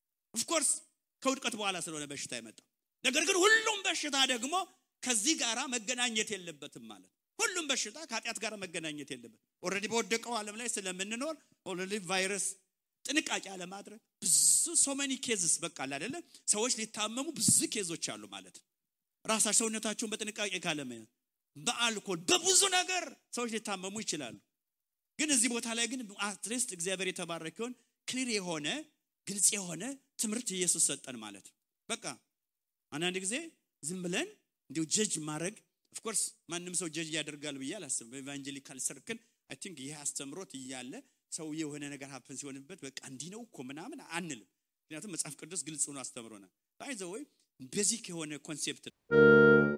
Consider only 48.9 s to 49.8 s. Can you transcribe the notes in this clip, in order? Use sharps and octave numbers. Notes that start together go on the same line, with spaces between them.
D2 A#4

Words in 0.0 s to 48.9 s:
of course ከውድቀት በኋላ ስለሆነ በሽታ የመጣው። ነገር ግን ሁሉም በሽታ ደግሞ ከዚህ ጋር መገናኘት የለበትም ማለት ሁሉም በሽታ ከኃጢአት ጋር መገናኘት የለበት already በወደቀው ዓለም ላይ ስለምንኖር already ቫይረስ ጥንቃቄ አለማድረግ። ብዙ so many cases በቃል አይደለ? ሰዎች ሊታመሙ ብዙ case ኦች አሉ ማለት ራሳቸው ሰውነታቸውን በጥንቃቄ ካለመያዝ በአልኮል በብዙ ነገር ሰዎች ሊታመሙ ይችላሉ ግን እዚህ ቦታ ላይ ግን at least እግዚአብሔር የተባረከውን clear የሆነ ግልጽ የሆነ ትምህርት ኢየሱስ ሰጠን ማለት ነው። በቃ አንዳንድ ጊዜ ዝም ብለን እንዲሁ judge ማድረግ of course ማንም ሰው ጀጅ ያደርጋል ብዬ አላስብም። በ evangelical circle I think ይህ አስተምሮት እያለ ሰው የሆነ ነገር happen ሲሆንበት በቃ እንዲህ ነው እኮ ምናምን አንልም። ምክንያቱም መጽሐፍ ቅዱስ ግልጽ ሆኖ አስተምሮናል። by the way basic የሆነ concept